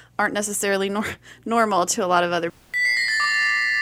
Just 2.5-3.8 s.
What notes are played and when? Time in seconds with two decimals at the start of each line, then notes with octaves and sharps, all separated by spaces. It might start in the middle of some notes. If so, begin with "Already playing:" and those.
2.74 B6
2.85 C7
2.97 A#6
3.08 A6
3.20 D6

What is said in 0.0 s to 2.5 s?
aren't necessarily nor- normal to a lot of other